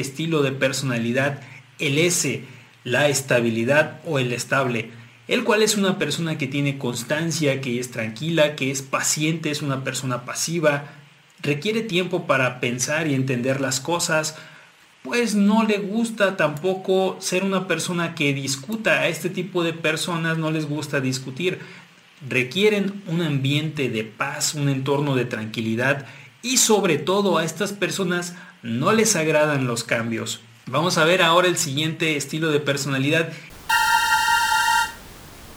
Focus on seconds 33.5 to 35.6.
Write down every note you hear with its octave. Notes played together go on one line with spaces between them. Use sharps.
A5 A#5 F6 G6 A#6